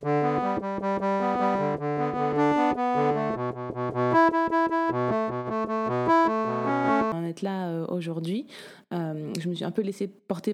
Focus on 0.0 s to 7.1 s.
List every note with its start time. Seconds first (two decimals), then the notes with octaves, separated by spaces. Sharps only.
0.04 D3
0.23 B3
0.43 G3
0.61 G3
0.82 G3
1.01 G3
1.21 B3
1.40 G3
1.59 D3
1.79 D3
1.98 B3
2.17 D3
2.37 D4
2.57 B3
2.76 B3
2.96 D3
3.15 A3
3.34 B2
3.54 B2
3.73 B2
3.93 B2
4.12 E4
4.32 E4
4.51 E4
4.70 E4
4.90 B2
5.09 A3
5.29 B2
5.48 A3
5.68 A3
5.87 B2
6.07 E4
6.26 A3
6.46 B2
6.66 C#4
6.85 A3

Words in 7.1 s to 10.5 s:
en être là aujourd'hui. je me suis un peu laissée porter